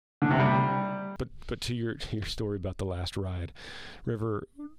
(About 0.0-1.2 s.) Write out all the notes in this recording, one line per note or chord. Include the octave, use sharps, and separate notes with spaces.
D3
C3
G3